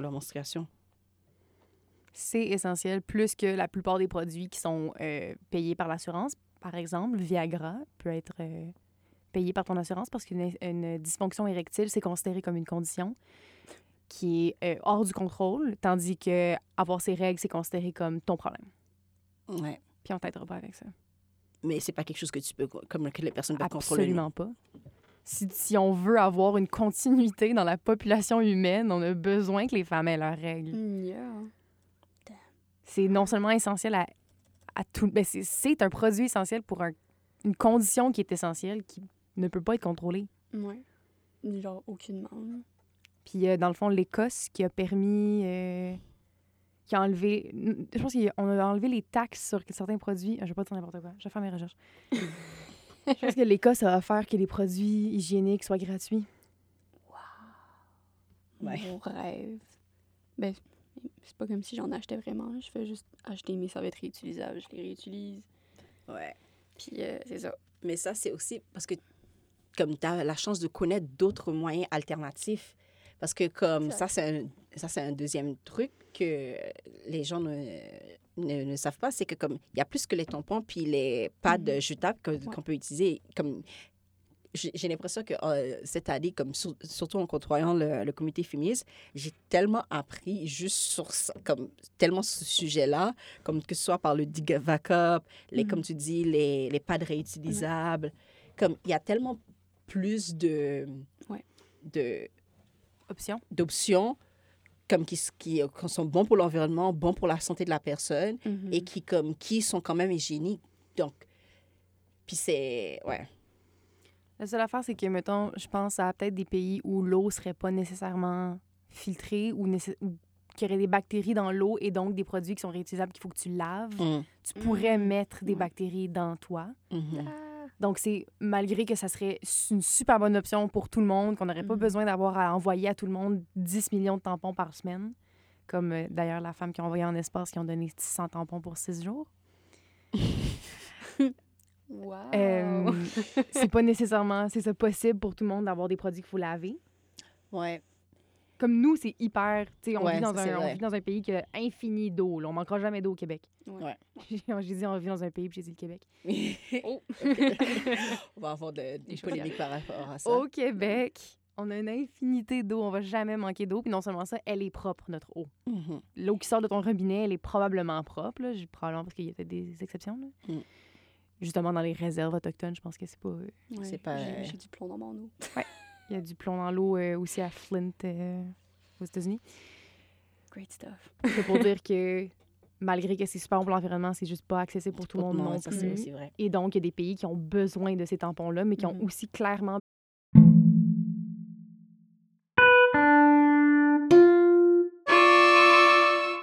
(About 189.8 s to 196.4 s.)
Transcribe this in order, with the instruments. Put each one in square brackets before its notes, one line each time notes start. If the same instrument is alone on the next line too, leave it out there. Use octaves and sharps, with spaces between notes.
[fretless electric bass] E3 F3 G#3 A3
[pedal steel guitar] B4
D4
[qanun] F4
[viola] F4 [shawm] D5 [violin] C#6 E6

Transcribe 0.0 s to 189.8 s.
ont leur menstruation. C'est essentiel plus que la plupart des produits qui sont euh, payés par l'assurance. Par exemple, Viagra peut être euh, payé par ton assurance parce qu'une une dysfonction érectile, c'est considéré comme une condition qui est euh, hors du contrôle, tandis que avoir ses règles, c'est considéré comme ton problème. Ouais. Puis on t'aidera pas avec ça. Mais c'est pas quelque chose que tu peux comme que les personnes peuvent contrôler. Absolument pas. Si, si on veut avoir une continuité dans la population humaine, on a besoin que les femmes aient leurs règles. Yeah. c'est non seulement essentiel à, à tout. Ben c'est- c'est un produit essentiel pour un- une condition qui est essentielle, qui ne peut pas être contrôlée. Ouais. Genre, aucunement. Puis, euh, dans le fond, l'Écosse qui a permis. euh, qui a enlevé. Je pense qu'on a enlevé les taxes sur certains produits. Je vais pas dire n'importe quoi. Je vais faire mes recherches. je pense que l'Écosse a offert que les produits hygiéniques soient gratuits. Ouais. Mon rêve. Ben, c'est pas comme si j'en achetais vraiment. Je fais juste acheter mes serviettes réutilisables. Je les réutilise. Ouais. Puis euh, c'est ça. Mais ça, c'est aussi parce que comme tu as la chance de connaître d'autres moyens alternatifs. Parce que comme Ça. c'est un, ça, c'est un deuxième truc que les gens ne, ne, ne savent pas, c'est que comme il y a plus que les tampons puis les pads Mhm. jetables qu'on peut utiliser. Comme j'ai l'impression que euh, cette année, comme sur- surtout en côtoyant le, le comité féministe, j'ai tellement appris juste sur ça, comme tellement ce sujet-là, comme que ce soit par le Digavacup, les, Mhm. comme tu dis, les, les pads réutilisables. Comme il y a tellement plus de, Ouais. de Option? d'options comme qui, euh, qui sont bons pour l'environnement, bons pour la santé de la personne Mhm. et qui comme qui sont quand même hygiéniques. Donc puis c'est ouais. La seule affaire, c'est que, mettons, je pense à peut-être des pays où l'eau serait pas nécessairement filtrée ou, nécess- ou qu'il y aurait des bactéries dans l'eau et donc des produits qui sont réutilisables qu'il faut que tu laves. Tu pourrais Mm. mettre des bactéries dans toi. Mhm. Ah. Donc, c'est malgré que ça serait une super bonne option pour tout le monde, qu'on n'aurait pas Mhm. besoin d'avoir à envoyer à tout le monde 10 millions de tampons par semaine, comme euh, d'ailleurs la femme qui a envoyé en espace qui ont donné 600 tampons pour 6 jours. Wow. Euh, c'est pas nécessairement, c'est ça possible pour tout le monde d'avoir des produits qu'il faut laver. Ouais. Comme nous, c'est hyper, tu sais, on, Ouais, vit dans un, on vit dans un pays qui a infini d'eau. On manquera jamais d'eau au Québec. Ouais. j'ai dit on vit dans un pays, puis j'ai dit le Québec. Oh. On va avoir de- des polémiques par rapport à ça. Au Québec, on a une infinité d'eau. On va jamais manquer d'eau. Puis non seulement ça, elle est propre, notre eau. Mhm. L'eau qui sort de ton robinet, elle est probablement propre. Là. Probablement parce qu'il y a peut-être des exceptions. là. Mm. Justement, dans les réserves autochtones, je pense que c'est pas... euh, Ouais, C'est pas- J'ai j'ai du plomb dans mon eau. Il y a du plomb dans l'eau euh, aussi à Flint, euh, aux États-Unis. Great stuff. C'est pour dire que malgré que c'est super bon pour l'environnement, c'est juste pas accessible pour tout le monde non ça, c'est vrai. Et donc, il y a des pays qui ont besoin de ces tampons-là, mais qui ont Mhm. aussi clairement